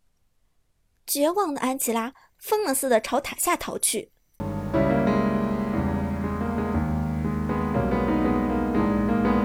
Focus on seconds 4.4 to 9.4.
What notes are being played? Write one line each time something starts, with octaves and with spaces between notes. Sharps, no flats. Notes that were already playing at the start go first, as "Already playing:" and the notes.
Already playing: G1 G2 D#3 G#3 C#4
C#2 C#3 G3 C#4 E4
A#3
G#3
E2 C#3 G3
G#3
A#3
G#3
D#2 D#3 G#3
G#3
G#3 B3
B1 B2 G3 A#3 C#4
G#3 B3
B3 D#4
G#3 B3
A#3
A#1 G#2 E3 G#3
A#3
G#3 B3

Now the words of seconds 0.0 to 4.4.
绝望的安琪拉疯了似的朝塔下逃去，